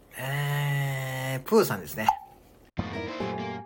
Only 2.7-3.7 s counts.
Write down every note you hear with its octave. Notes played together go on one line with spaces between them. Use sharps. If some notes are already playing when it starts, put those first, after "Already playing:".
F2 G#2 F3 A3 B3
D#4 E4 A#4 D5
A#3 C5
F#2 A#2 A3 F4 G4 G#5
A#3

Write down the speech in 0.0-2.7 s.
えー、プーさんですね。